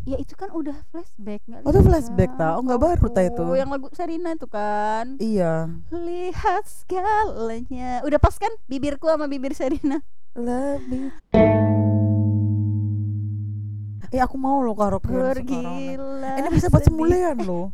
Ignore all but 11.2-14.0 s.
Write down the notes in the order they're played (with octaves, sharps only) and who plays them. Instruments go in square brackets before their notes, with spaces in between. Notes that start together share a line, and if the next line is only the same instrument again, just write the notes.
[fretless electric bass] G#2 A3